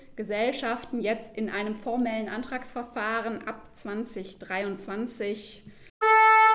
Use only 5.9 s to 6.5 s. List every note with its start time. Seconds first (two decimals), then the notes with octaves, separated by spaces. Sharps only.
6.02 A4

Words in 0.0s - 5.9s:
Gesellschaften jetzt in einem formellen Antragsverfahren ab 2023